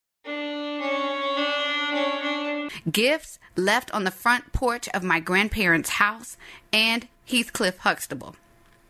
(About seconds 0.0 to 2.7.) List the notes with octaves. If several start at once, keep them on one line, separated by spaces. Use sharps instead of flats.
D4
C#4
D4
C#4
D4